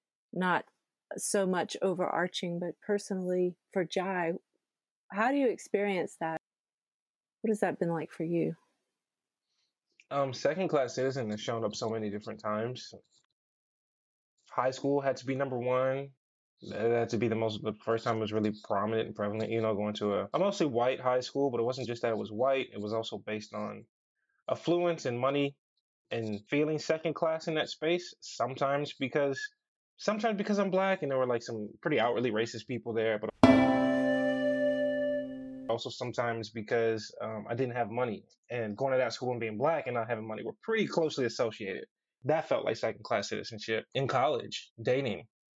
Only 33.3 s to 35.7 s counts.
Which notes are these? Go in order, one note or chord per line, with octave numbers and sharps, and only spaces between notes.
C4 E4 D5